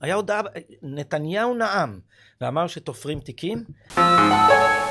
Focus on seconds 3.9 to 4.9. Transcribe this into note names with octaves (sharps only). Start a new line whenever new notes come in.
F3 E6
G#2
F#5 A5
A4 C#5 G#5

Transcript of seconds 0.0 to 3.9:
היה הודעה, נתניהו נאם ואמר שתופרים תיקים,